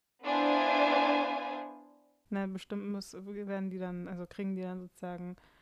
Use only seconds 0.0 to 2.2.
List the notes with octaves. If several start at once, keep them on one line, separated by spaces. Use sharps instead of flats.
B3 D4 E4 C5 F5 G#5